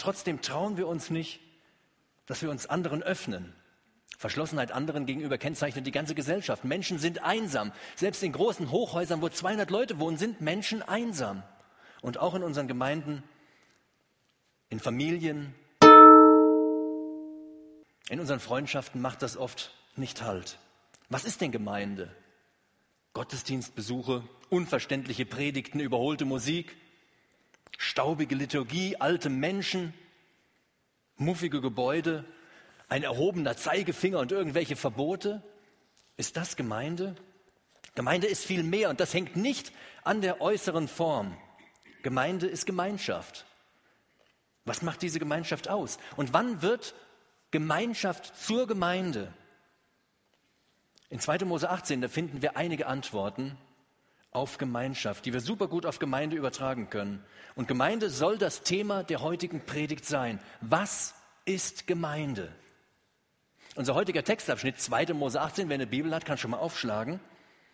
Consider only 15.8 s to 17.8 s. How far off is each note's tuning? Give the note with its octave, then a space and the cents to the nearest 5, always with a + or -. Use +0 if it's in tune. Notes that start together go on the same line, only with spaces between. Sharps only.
D#4 +0 A4 +0